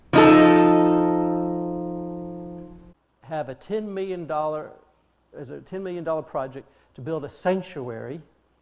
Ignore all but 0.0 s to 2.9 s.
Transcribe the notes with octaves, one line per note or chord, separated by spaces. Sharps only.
F3 D#4 A4